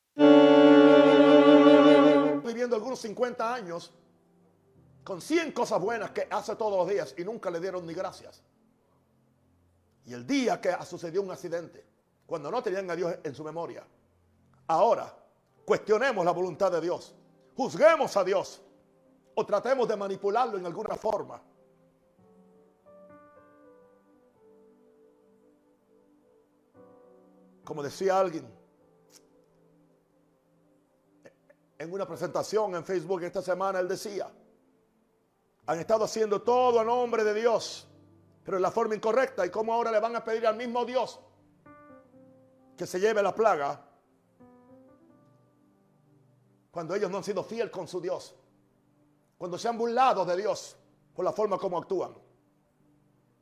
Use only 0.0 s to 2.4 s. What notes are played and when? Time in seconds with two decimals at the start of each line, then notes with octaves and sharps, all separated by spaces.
0.19 D3 C#4 D4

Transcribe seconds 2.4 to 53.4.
viviendo algunos 50 años con 100 cosas buenas que hace todos los días y nunca le dieron ni gracias. Y el día que sucedió un accidente, cuando no tenían a Dios en su memoria, ahora cuestionemos la voluntad de Dios, juzguemos a Dios o tratemos de manipularlo en alguna forma. Como decía alguien en una presentación en Facebook esta semana, él decía, han estado haciendo todo a nombre de Dios, pero en la forma incorrecta. ¿Y cómo ahora le van a pedir al mismo Dios que se lleve la plaga cuando ellos no han sido fieles con su Dios? Cuando se han burlado de Dios por la forma como actúan.